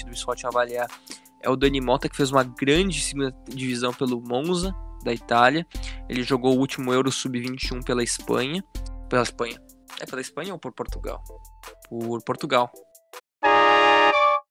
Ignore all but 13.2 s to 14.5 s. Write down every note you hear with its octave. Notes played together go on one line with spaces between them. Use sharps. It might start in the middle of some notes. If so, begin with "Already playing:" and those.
D#4 F4 G#4 D5 G#5 A#5
D5 G#5 C#6 D6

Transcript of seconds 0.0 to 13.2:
do Sport avaliar é o Dani Mota, que fez uma grande segunda divisão pelo Monza, da Itália. Ele jogou o último Euro Sub-21 pela Espanha. Pela Espanha. É pela Espanha ou por Portugal? Por Portugal.